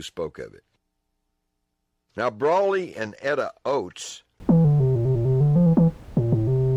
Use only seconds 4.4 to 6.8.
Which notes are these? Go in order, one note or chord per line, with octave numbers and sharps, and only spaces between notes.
E3
D3
C3
A#2
C3
A#2
C3
D3
F3
E3
E3
A#2
A2
C3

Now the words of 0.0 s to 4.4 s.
spoke of it. Now, Brawley and Etta Oates